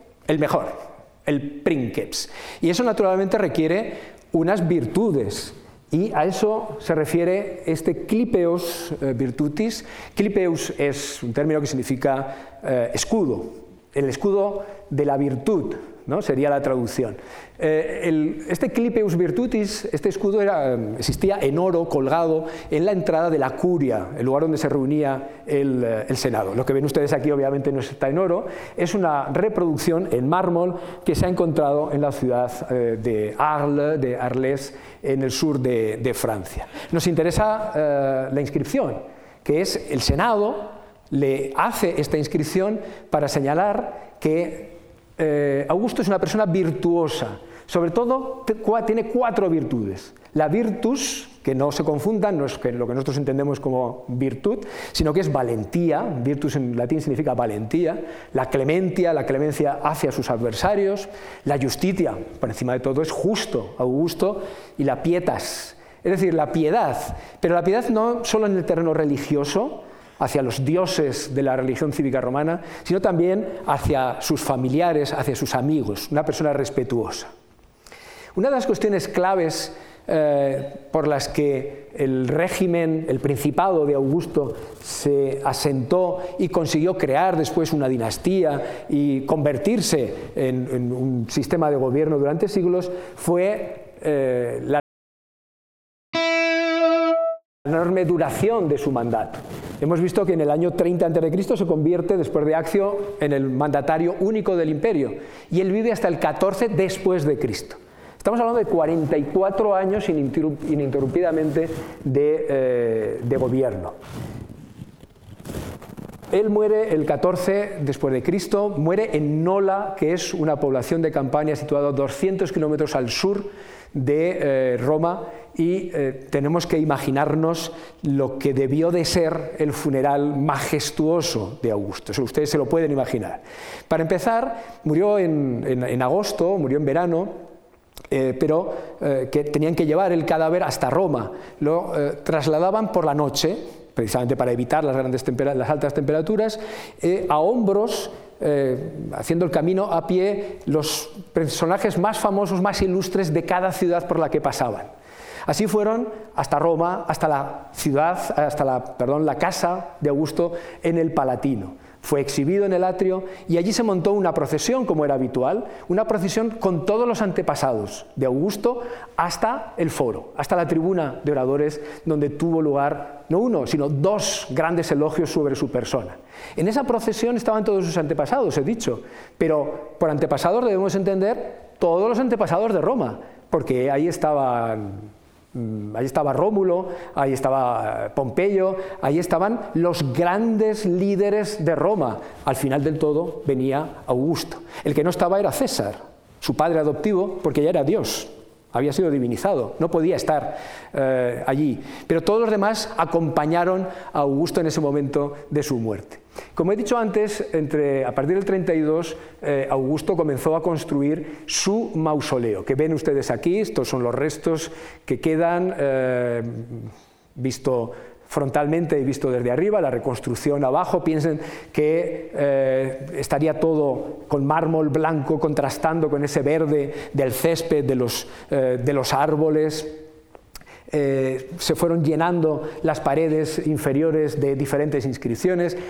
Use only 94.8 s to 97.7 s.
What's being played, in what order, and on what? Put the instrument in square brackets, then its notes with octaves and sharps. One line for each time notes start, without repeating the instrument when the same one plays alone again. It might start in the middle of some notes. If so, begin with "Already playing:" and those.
[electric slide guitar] E4
[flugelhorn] E5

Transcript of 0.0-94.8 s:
el mejor, el princeps. Y eso naturalmente requiere unas virtudes y a eso se refiere este clipeus eh, virtutis. Clipeus es un término que significa eh, escudo, el escudo de la virtud, ¿no? sería la traducción. Eh, este clipeus virtutis, este escudo era, existía en oro colgado en la entrada de la curia, el lugar donde se reunía el, el, Senado. Lo que ven ustedes aquí obviamente no está en oro, es una reproducción en mármol que se ha encontrado en la ciudad de Arles, de Arles, en el sur de, Francia. Nos interesa eh, la inscripción, que es el Senado le hace esta inscripción para señalar que eh, Augusto es una persona virtuosa, sobre todo tiene cuatro virtudes. La virtus, que no se confundan, no es lo que nosotros entendemos como virtud, sino que es valentía, virtus en latín significa valentía, la clementia, la clemencia hacia sus adversarios, la justitia, por encima de todo es justo, augusto, y la pietas, es decir, la piedad, pero la piedad no solo en el terreno religioso, hacia los dioses de la religión cívica romana, sino también hacia sus familiares, hacia sus amigos, una persona respetuosa. Una de las cuestiones claves eh, por las que el régimen, el principado de Augusto se asentó y consiguió crear después una dinastía y convertirse en, un sistema de gobierno durante siglos, fue eh, la